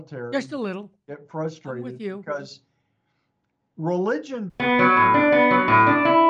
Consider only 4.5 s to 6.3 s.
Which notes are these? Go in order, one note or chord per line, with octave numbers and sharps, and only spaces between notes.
B3
F#3
A2
D4
B3
F#3
A2
D4
E4